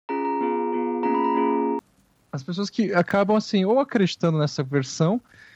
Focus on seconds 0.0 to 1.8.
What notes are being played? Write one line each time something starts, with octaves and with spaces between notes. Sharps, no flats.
C#4 F4 G#4 A#5
A#5
B3 F4 G#4
B3 F4 G#4
A#3 C#4 F4 G#4 A#5
B5
A#5
A#3 C#4 F4 G#4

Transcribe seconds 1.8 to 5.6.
as pessoas que acabam assim, ou acreditando nessa versão,